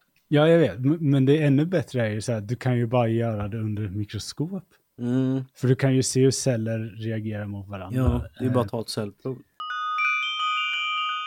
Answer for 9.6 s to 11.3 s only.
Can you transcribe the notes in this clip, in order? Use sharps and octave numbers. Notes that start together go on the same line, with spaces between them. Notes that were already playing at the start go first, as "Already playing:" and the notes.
Already playing: D#6
F#6
D7
F#6 D#7
G7
D#6 F#7
F7
F#6 F#7
F7
F#6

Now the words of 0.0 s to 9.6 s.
Ja, jag vet. Men det är ännu bättre är ju så här, du kan ju bara göra det under ett mikroskop. Mm, För du kan ju se hur celler reagerar mot varandra. ja, det är bara att ta ett cellprov.